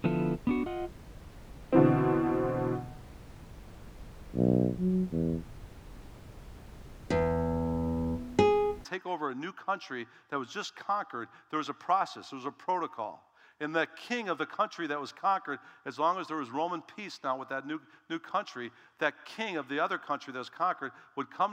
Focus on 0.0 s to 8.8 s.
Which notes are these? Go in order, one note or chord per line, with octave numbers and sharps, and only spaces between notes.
D3 F3 B3 E4 F4 A4
B3 D4 F#4
F4 D#5 F#5
B2 D3 E3 C4
B1
F#3
E2
E2
G#4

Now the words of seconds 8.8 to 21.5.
take over a new country that was just conquered, there was a process, there was a protocol and the king of the country that was conquered, as long as there was Roman peace now with that new, new country, that king of the other country that was conquered would come